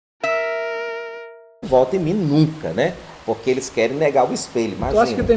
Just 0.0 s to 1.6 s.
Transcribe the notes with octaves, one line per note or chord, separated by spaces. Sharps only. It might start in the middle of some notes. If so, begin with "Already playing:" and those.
A#4 E5